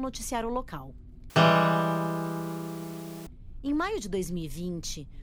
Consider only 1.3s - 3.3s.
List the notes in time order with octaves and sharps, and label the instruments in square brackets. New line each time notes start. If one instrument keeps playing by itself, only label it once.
[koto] E3 G3 G#3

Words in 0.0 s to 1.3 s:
o noticiário local.